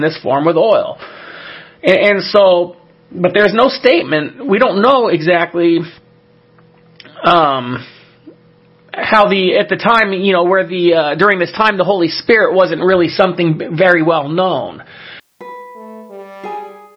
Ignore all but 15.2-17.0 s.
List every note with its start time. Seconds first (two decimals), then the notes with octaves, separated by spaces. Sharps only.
15.41 B4
15.75 A3
16.11 G3
16.43 G#4 G#5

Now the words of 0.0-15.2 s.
this form with oil. And, and so but there's no statement. We don't know exactly um, how the at the time you know where the uh, during this time the Holy Spirit wasn't really something very well known.